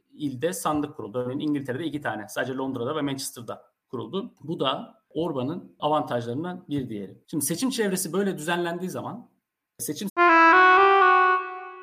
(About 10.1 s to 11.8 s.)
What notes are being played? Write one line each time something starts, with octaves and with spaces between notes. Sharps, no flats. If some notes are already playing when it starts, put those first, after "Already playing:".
F4
E4
F#4
G4
F#4